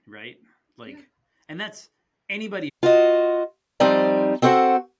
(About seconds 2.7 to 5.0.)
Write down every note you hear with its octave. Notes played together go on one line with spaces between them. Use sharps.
F4 F#4 D#5
F3 G3 C4 D#4 D5
C4 F#4 A4 C5 F#5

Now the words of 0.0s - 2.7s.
right? Like, Yeah. and that's anybody